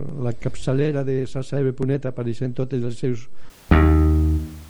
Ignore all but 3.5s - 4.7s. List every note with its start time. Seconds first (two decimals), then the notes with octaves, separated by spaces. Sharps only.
3.71 D#2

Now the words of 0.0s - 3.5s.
la capçalera de salsaebre.net apareixen tots els seus